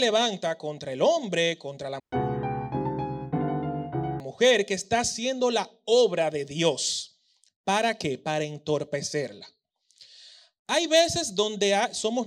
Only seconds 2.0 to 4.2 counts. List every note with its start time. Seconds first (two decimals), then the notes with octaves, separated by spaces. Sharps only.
2.12 C#2 B2 G#3 B3 F#5
2.43 G5
2.72 C#2 C3 D#3 G3 G#5
2.85 A5
2.99 G#5
3.33 D#2 D3 G3 B3 F#5
3.40 F5
3.48 F#5
3.63 F5
3.92 C#2 C#3 E3 F#5
4.03 F#5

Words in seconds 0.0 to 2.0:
levanta contra el hombre, contra la